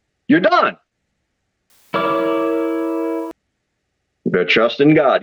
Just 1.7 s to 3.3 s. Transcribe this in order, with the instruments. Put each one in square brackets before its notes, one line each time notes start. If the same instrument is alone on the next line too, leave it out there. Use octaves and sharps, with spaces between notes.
[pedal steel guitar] E4 A#4 C#5 D6 F6